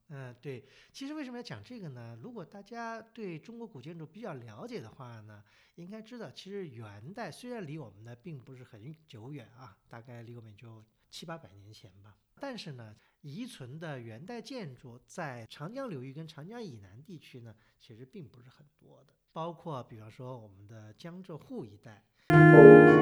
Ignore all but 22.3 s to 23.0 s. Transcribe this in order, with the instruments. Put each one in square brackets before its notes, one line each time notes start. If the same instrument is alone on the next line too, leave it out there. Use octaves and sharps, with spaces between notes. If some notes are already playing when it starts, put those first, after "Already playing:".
Already playing: [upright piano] D#3 [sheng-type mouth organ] F4
[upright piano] A#3 D4 G#4
[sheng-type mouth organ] F#4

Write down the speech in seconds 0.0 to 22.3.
嗯，对。其实为什么要讲这个呢？如果大家对中国古建筑比较了解的话呢，应该知道，其实元代虽然离我们呢并不是很久远啊，大概离我们就。七八百年前吧，但是呢，遗存的元代建筑在长江流域跟长江以南地区呢，其实并不是很多的。包括比方说我们的江浙沪一带，